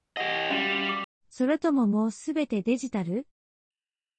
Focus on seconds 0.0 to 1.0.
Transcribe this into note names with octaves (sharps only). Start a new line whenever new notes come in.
G4 D#5 F#5
G3 C#4 F#4 F5
D6